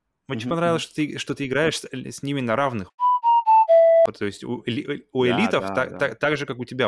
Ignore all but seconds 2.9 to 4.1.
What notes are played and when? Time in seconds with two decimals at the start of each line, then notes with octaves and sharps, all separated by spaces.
3.00 B5
3.23 A#5
3.46 A5
3.68 E5